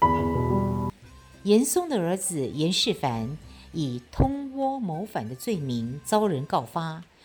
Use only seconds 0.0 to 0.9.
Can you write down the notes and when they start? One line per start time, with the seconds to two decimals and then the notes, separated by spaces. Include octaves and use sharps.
0.02 E2 B5
0.18 E2
0.35 B2
0.50 G3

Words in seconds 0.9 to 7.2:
严嵩的儿子严世蕃以通倭谋反的罪名遭人告发，